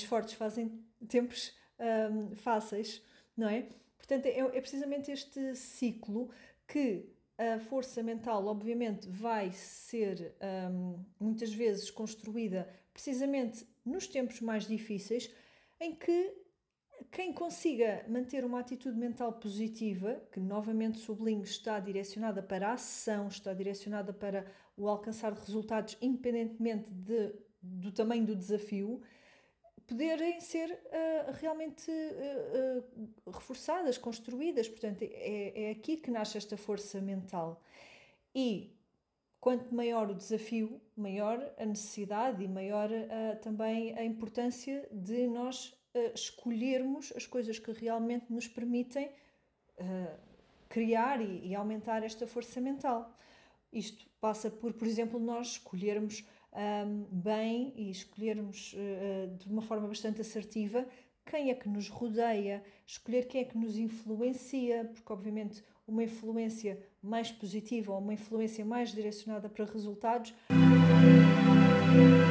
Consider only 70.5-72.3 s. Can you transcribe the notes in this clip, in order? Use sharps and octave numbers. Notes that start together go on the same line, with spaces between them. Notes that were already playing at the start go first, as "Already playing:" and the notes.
Already playing: G2 E3 G3 C4 B4
E5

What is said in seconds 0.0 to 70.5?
fortes fazem tempos um, fáceis, não é? Portanto, é, é precisamente este ciclo que a força mental, obviamente, vai ser um, muitas vezes construída precisamente nos tempos mais difíceis, em que quem consiga manter uma atitude mental positiva, que novamente sublinho está direcionada para a ação, está direcionada para o alcançar de resultados independentemente de, do tamanho do desafio, poderem ser uh, realmente uh, uh, reforçadas, construídas. Portanto, é, é aqui que nasce esta força mental. E quanto maior o desafio, maior a necessidade e maior também a importância de nós escolhermos as coisas que realmente nos permitem criar e, e aumentar esta força mental. Isto passa por, por exemplo, nós escolhermos um, bem e escolhermos uh, de uma forma bastante assertiva quem é que nos rodeia, escolher quem é que nos influencia, porque obviamente uma influência mais positiva ou uma influência mais direcionada para resultados